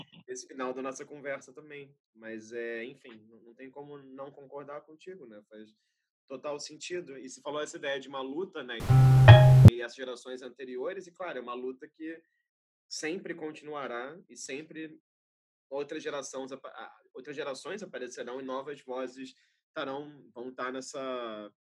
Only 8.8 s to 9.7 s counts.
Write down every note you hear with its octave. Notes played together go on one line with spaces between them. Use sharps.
C3
D#5 G#5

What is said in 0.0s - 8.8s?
nesse final da nossa conversa também. Mas, é, enfim, não, não tem como não concordar contigo, né? Faz total sentido. E se falou essa ideia de uma luta, né?